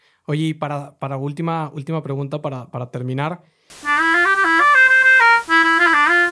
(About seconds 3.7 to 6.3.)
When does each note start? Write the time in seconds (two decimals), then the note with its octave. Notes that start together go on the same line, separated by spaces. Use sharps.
3.86 D4
4.01 E4
4.15 F4
4.26 G4
4.36 G4
4.45 E4
4.60 D5
4.75 C5
4.89 C5
5.04 C5
5.20 A#4
5.50 E4
5.64 E4
5.79 F4
5.87 E4
5.94 D4
6.09 F4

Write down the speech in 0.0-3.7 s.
Oye, y para, última, última pregunta, para terminar,